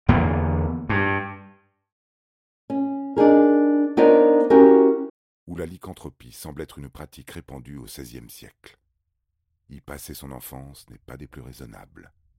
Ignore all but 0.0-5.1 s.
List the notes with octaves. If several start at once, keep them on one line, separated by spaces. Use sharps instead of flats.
E2 D3 A#3 B3
G2
C#4
D4 D#4 G#4 A#4
B3 D4 D#4 A#4 C5 C#5
C#4 E4 F#4 G4 A#4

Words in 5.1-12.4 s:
où la lycanthropie semble être une pratique répandue au XVIe siècle. Y passer son enfance n'est pas des plus raisonnables